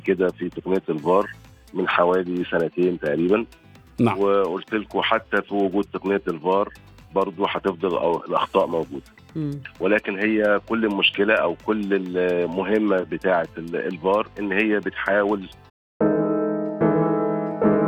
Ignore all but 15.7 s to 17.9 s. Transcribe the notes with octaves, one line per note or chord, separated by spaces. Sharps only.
E3 G#3 D#4 A4
E3 G#3 D#4 A4
E3 G#3 D#4 A4